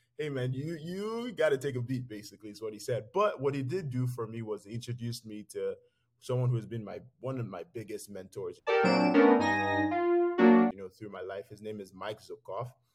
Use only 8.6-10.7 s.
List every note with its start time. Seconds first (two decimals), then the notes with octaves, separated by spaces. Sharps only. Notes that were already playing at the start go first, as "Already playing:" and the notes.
8.67 G4 A4 A#4 D5 A5
8.83 A#2 F#3 C4 D4 D7 E7
9.14 A3 B3 C#4 D4 A#4
9.39 G2 D#4 G#5 A#6
9.91 F4
10.38 F#3 A#3 D4 F#4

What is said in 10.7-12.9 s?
You know, through my life. His name is Mike Zubkoff,